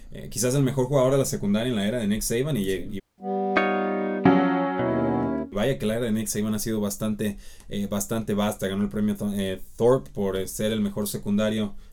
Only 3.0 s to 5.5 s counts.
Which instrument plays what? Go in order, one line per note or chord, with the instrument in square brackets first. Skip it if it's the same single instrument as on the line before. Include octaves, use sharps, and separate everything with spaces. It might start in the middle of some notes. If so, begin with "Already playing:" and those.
[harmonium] G3 B3
[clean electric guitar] D#4 F4 C#5
[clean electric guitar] F3 [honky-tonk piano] F#3 [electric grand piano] C#4
[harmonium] D#2 E4 [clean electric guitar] B2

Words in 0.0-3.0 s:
eh, quizás el mejor jugador de la secundaria en la era de Nick Saban, y,